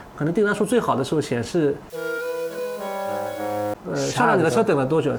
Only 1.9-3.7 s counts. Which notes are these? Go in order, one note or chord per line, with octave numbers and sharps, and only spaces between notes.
E3 A#4 B4
E3 B4
G#3 B4 C#5
G3 C#5
G#2
C#5
G#2